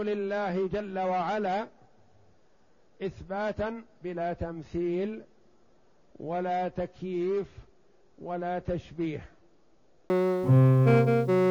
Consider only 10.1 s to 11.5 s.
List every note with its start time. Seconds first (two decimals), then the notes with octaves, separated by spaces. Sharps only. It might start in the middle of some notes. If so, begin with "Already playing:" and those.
Already playing: F#3
10.45 C3
10.86 A#3
11.07 A#3
11.28 F#3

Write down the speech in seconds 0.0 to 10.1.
لله جل وعلا إثباتا بلا تمثيل ولا تكييف ولا تشبيه.